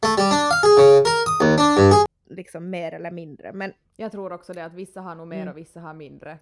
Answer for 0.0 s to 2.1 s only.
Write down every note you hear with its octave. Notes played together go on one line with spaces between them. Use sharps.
A3
G3
D4
F5
G#4
C#3
A#4
D#6
D#2
D4
G2
G#4